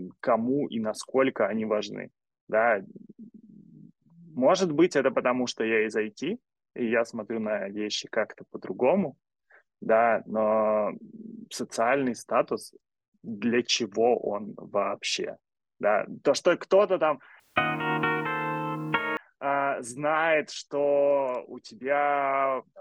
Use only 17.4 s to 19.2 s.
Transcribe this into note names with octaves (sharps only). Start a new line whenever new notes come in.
D#3 A#3 C#4 F4 D#5 F#5
F#4 A#4
F#4 A#4
A4 C5
A3 D#4 A#4 C#5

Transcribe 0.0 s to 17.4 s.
кому и насколько они важны. Да. Может быть, это потому, что я из IT, и я смотрю на вещи как-то по-другому, да, но социальный статус, для чего он вообще? Да, то, что кто-то там